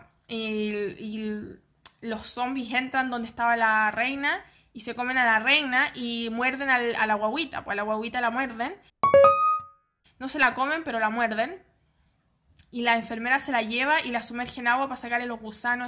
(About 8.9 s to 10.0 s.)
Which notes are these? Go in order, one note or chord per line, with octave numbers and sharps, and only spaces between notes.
C#6
C#5
D#6